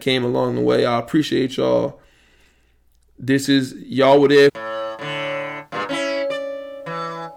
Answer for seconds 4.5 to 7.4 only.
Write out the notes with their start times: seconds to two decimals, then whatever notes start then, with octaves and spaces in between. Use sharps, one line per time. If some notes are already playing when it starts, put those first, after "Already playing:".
4.55 A2
4.99 A2 D3
5.72 G2 A#2 G#3
5.89 C#4 D#4 E4
6.30 D5
6.86 E3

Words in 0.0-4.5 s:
came along the way, I appreciate y'all. This is, y'all were there